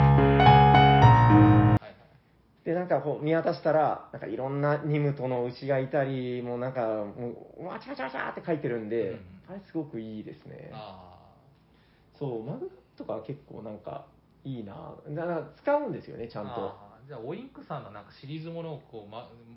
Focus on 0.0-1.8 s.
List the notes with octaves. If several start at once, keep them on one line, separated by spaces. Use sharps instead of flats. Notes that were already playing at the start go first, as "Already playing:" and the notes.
Already playing: C#2 G#5
C#3
F#5
C#2 G#5
C#3 F#5
A#1 A#5
G#2 D#3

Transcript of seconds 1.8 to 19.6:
はいはい。で、なんかこう見渡したら、なんかいろんなニムトの牛がいたり、もうなんか、もう、わちゃわちゃわちゃって書いてるんで、うんあれすごくいいですね。あそう、マグカップとかは結構なんか、いいなだから使うんですよね、ちあ。ゃんと。ああじゃあ、オインクさんのなんかシリーズものをこう、ま、